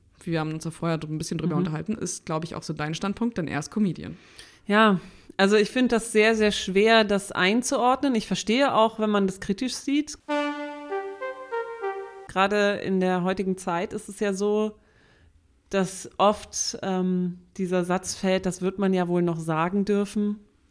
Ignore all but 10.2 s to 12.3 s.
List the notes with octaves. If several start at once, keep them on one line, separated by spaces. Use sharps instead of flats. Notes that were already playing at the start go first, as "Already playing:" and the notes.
D4
G4
C5
A#4
G4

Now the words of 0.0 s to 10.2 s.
wir haben uns ja vorher ein bisschen drüber mhm. unterhalten, ist, glaube ich, auch so dein Standpunkt, denn er ist Comedian. Ja, also ich finde das sehr, sehr schwer, das einzuordnen. Ich verstehe auch, wenn man das kritisch sieht.